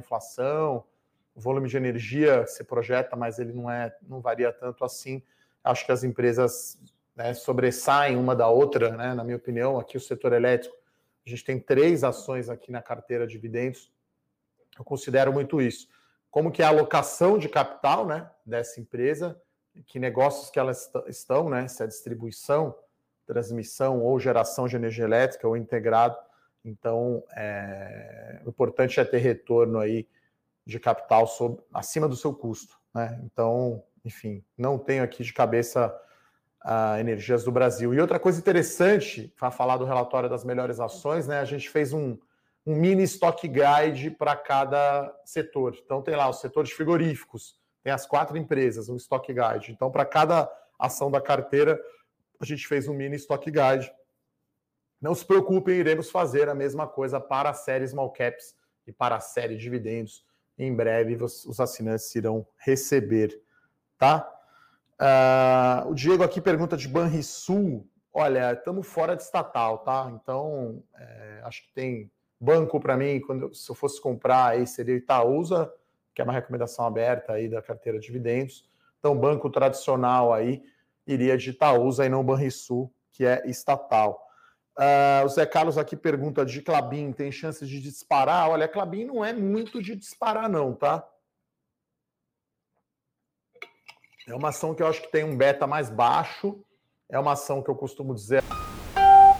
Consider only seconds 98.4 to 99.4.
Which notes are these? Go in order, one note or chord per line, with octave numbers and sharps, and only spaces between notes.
D#6
G4 G5 F6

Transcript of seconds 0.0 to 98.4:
inflação, o volume de energia que se projeta, mas ele não é, não varia tanto assim. Acho que as empresas né, sobressaem uma da outra, né? Na minha opinião, aqui o setor elétrico a gente tem três ações aqui na carteira de dividendos. Eu considero muito isso. Como que é a alocação de capital né, dessa empresa, que negócios que elas estão, né? Se é distribuição, transmissão ou geração de energia elétrica ou integrado. Então, é, o importante é ter retorno aí de capital acima do seu custo. Né? Então, enfim, não tenho aqui de cabeça uh, Energias do Brasil. E outra coisa interessante, para falar do relatório das melhores ações, né? A gente fez um, um mini stock guide para cada setor. Então tem lá o setor de frigoríficos, tem as quatro empresas, um stock guide. Então, para cada ação da carteira, a gente fez um mini stock guide. Não se preocupem, iremos fazer a mesma coisa para a série Small Caps e para a série Dividendos. Em breve os assinantes irão receber, tá? Uh, o Diego aqui pergunta de Banrisul. Olha, estamos fora de estatal, tá? Então, é, acho que tem banco para mim. Quando se eu fosse comprar, aí seria Itaúsa, que é uma recomendação aberta aí da carteira de dividendos. Então, banco tradicional aí iria de Itaúsa e não Banrisul, que é estatal. Uh, o Zé Carlos aqui pergunta de Clabin, tem chance de disparar? Olha, Clabin não é muito de disparar, não, tá? É uma ação que eu acho que tem um beta mais baixo. É uma ação que eu costumo dizer